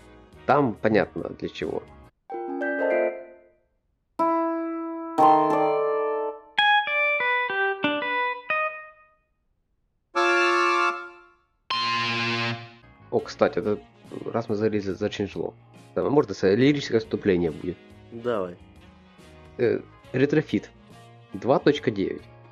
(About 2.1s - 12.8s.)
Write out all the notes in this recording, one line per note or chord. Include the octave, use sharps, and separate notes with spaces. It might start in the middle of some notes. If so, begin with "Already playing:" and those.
F4 A#4 G5
C#4 G#5
D5 G6 B6
A4 A#4 C5 D#5 F#5 A5
A#3 F4 E5 B6 C7 D7
E4
D#3 A4 C6
A4 D5
G#5
D5
B4
G4
D4
B4
D#5
F4 C#5 A5 D6 E6 F6
A#2 C6